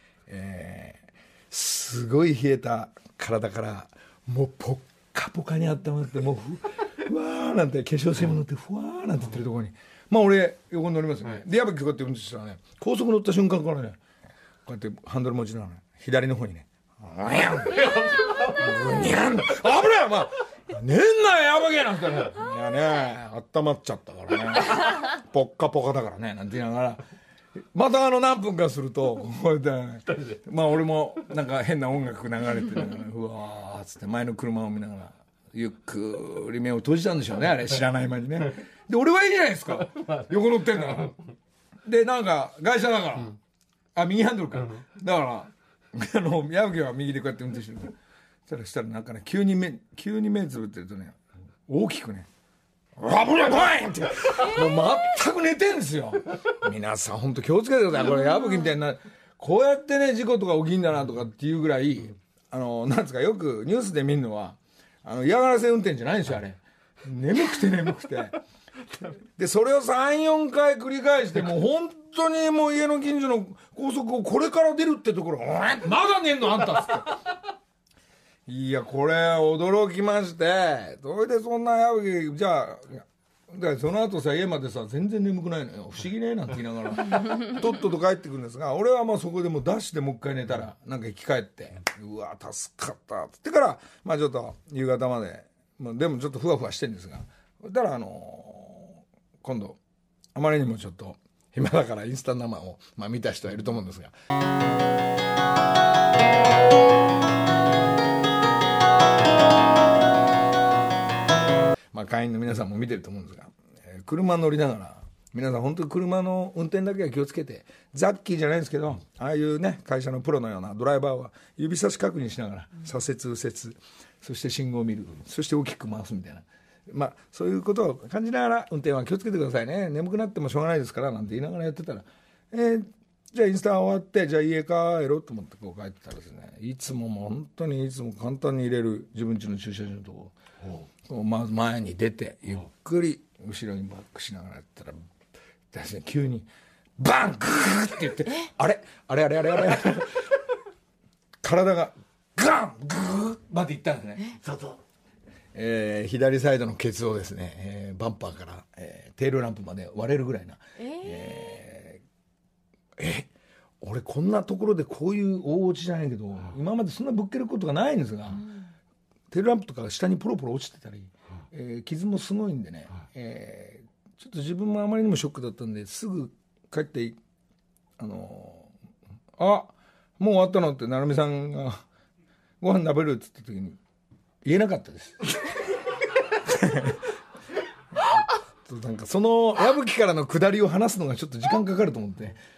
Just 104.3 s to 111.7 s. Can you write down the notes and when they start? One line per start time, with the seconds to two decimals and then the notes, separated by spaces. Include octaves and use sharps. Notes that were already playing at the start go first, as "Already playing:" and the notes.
Already playing: C#3 F#4
104.41 F#3
104.60 B2
104.79 F#3
104.98 B2
105.17 F#3 G#4
105.37 C#3 F#4
105.56 F#3 E4
105.75 C#3 F#4
105.94 F#3 E4
106.13 B2
106.19 A#3
106.33 F#3
106.45 B3
106.51 B2
106.70 F#3 C#4
106.89 A#2
107.08 F#3
107.22 E4
107.28 A#2
107.46 E3 F#4
107.66 C#3
107.72 G#4
107.84 E3
107.98 A#4
108.04 C#3
108.23 F#3 G#4
108.42 B2 A#4
108.61 F#3 G#4
108.80 B2 F#4
108.99 F#3 E4
109.18 A#2
109.25 D#4
109.38 F#3 C#4
109.50 D#4
109.57 A#2
109.76 F#3 E4
109.95 B2
110.01 F#4
110.14 F#3
110.27 F#4
110.33 B2
110.52 F#3 F#4
110.71 A#2
110.90 F#3
111.09 A#2
111.28 E3 E4
111.48 C#3